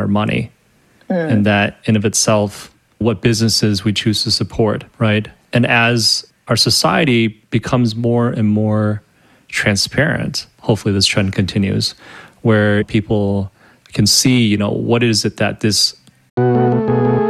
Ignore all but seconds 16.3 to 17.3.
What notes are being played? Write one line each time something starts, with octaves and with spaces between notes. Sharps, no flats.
B2 F#4
A3
A3
B2 G#4
A3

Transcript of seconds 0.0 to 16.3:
our money. Mm. And that in of itself, what businesses we choose to support, right? And as our society becomes more and more transparent, hopefully this trend continues, where people can see, you know, what is it that this